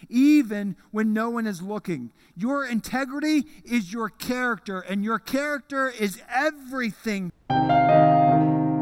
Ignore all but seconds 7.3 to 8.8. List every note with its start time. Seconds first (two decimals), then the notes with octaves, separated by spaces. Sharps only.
7.50 C3 G5
7.54 D#3
7.69 F5
7.89 C3 D#3 D#5
8.28 C3 D#3